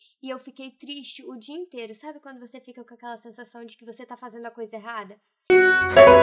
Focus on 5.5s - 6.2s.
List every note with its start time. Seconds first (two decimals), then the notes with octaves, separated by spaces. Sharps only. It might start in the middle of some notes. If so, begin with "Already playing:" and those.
Already playing: F#4
5.97 C#5 E5
6.07 B4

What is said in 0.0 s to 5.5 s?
e eu fiquei triste o dia inteiro. Sabe quando você fica com aquela sensação de que você está fazendo a coisa errada?